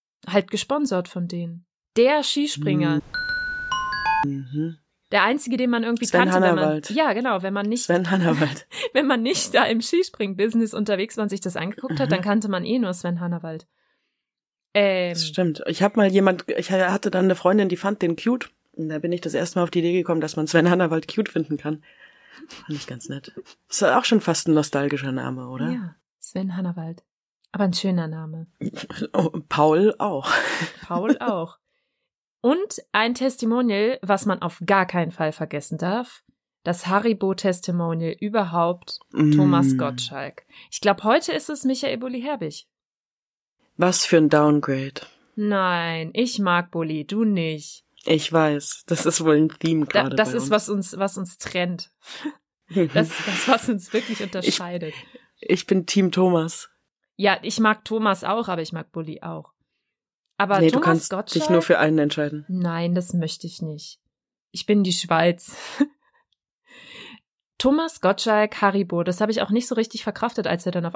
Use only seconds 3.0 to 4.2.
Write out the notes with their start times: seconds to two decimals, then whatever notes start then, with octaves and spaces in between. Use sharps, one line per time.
3.14 F#6
3.29 F#6
3.72 C6
3.92 G#6
4.06 A5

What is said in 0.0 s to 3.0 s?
Halt gesponsert von denen. Der Skispringer.